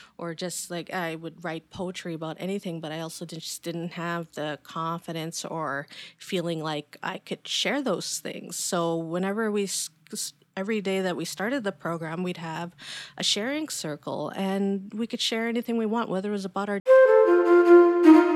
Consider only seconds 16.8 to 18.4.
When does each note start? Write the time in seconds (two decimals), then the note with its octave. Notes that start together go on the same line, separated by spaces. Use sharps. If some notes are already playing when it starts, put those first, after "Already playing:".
16.87 C5
17.07 A4
17.26 F4
17.45 F4
17.65 F4
18.04 D#4
18.14 F4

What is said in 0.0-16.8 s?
or just like i would write poetry about anything but i also just didn't have the confidence or feeling like i could share those things. So whenever we every day that we started the program, we'd have a sharing circle and we could share anything we want, whether it was about our